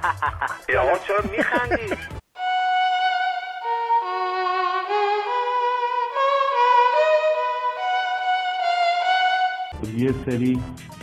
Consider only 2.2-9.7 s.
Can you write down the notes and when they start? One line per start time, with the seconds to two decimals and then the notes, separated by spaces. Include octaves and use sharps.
2.38 F#5
3.63 A#4
4.05 F#4
4.87 G#4
5.29 B4
6.13 C#5
6.55 B4
6.96 D#5
7.37 B4
7.79 F#5
8.21 F#5
8.62 F5
9.04 F#5